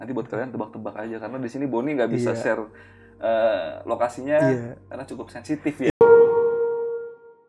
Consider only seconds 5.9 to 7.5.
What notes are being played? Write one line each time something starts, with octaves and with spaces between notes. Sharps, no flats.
A#4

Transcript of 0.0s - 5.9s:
Nanti buat kalian tebak-tebak aja karena di sini Boni nggak bisa Iya. share eh, lokasinya Iya. karena cukup sensitif ya.